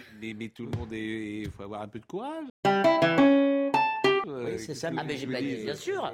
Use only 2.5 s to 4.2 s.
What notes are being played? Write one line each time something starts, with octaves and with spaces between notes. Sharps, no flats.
G3
E4
E3
C#4
A5
G4